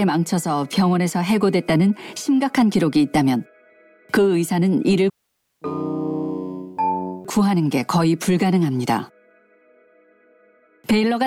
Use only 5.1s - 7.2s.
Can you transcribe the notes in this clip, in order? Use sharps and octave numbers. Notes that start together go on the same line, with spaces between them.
F#2 D#3 A4
F#2 A5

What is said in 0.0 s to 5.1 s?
망쳐서 병원에서 해고됐다는 심각한 기록이 있다면 그 의사는 이를